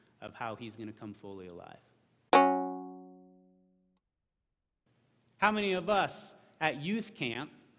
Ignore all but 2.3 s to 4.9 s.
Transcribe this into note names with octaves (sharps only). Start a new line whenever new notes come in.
F#3 C#4